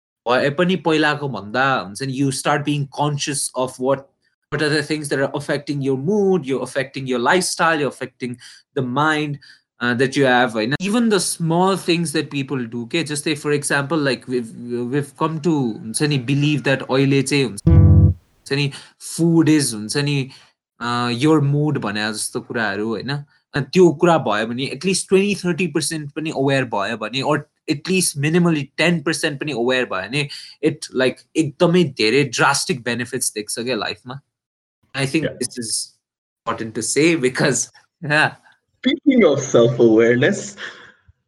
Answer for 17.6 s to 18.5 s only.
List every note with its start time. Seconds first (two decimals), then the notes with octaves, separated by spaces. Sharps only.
17.67 E3
17.70 E2
17.72 D3
17.75 G2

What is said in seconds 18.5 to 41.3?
food is uh, your mood भने जस्तो कुराहरू होइन त्यो कुरा भयो भने at least twenty thirty percent पनि aware भयो भने or at least minimally ten percent पनि अवेर भयो भने इट लाइक एकदमै धेरै ड्रास्टिक बेनिफिट्स देख्छ क्या लाइफमा I think yeah. this is important to say because, yeah. Speaking of self awareness,